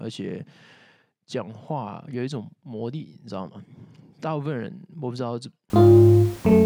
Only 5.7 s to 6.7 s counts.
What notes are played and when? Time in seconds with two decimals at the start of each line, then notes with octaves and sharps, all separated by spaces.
5.73 G#2 F4
6.45 F#2 A3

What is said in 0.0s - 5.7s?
而且讲话有一种魔力，你知道吗？大部分人我不知道这。